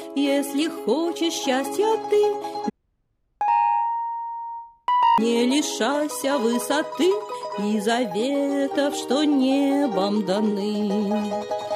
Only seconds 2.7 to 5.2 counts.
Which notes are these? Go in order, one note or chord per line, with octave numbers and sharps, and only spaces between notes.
G#5
A#5
B5
A#5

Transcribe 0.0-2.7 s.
Если хочешь счастья ты,